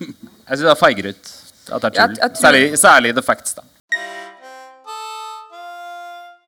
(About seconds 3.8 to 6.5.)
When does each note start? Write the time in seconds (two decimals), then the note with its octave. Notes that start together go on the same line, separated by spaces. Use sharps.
3.92 G3 E4 F4 A#6
4.40 C4
4.87 A4 D#6
5.52 F4 F5